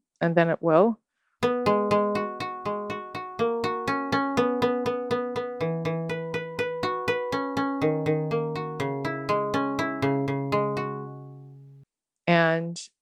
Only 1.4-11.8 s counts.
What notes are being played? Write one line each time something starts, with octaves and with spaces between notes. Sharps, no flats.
B3
G#3
G#3
F#4
F#4
G#3
F#4
F#4
A#3
F#4
C#4
C#4
B3
B3
B3
B3
B3
E3
E3
B4
B4
B4
F#4
B4
C#4
C#4
D#3
D#3
A#3
F#4
C#3
E4
G#3
C#4
E4
C#3
C#3
G#3
F#4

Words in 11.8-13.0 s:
And